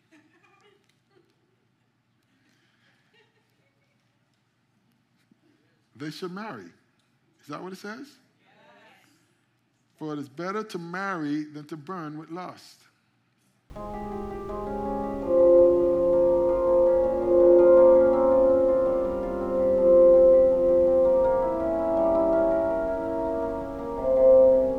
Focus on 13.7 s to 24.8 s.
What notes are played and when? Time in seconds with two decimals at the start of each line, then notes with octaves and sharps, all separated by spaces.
13.76 G#3
13.93 G4
14.12 G4
14.31 G4
14.49 G#3
14.67 C#4
14.85 C#4
15.03 G4
15.22 F3
15.40 F3
15.58 F3
15.76 F3
15.94 F3
16.13 A#3
16.32 F3
16.49 F3
16.67 A#3
16.86 C#4
17.04 A#2
17.22 F3
17.40 A#2
17.59 F3
17.77 A#3
17.95 C#4
18.13 C4
18.31 F4
18.49 C4
18.68 F4
18.86 G3
19.05 G3
19.23 F4
19.41 C4
19.59 G4
19.77 F3
19.96 G4
20.14 C4
20.33 G4
20.51 F3
20.69 G4
20.87 C4
21.05 A#3
21.24 A#3
21.42 E4
21.60 C#4
21.79 E4
21.97 G3
22.15 E4
22.33 C#4
22.51 A#4
22.70 A#4
22.88 E4
23.06 A#3
23.25 A#3
23.42 A#3
23.61 A#3
23.79 A#3
23.97 C3
24.16 C3
24.34 G3
24.52 C#4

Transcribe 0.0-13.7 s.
they should marry. Is that what it says? Yes. For it is better to marry than to burn with lust.